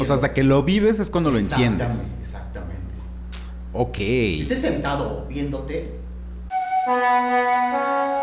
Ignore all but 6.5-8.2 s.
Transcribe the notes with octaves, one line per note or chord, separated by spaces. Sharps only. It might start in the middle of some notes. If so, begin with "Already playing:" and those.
Already playing: F#5
B3 F#5 G#5
B3
C#4 F#5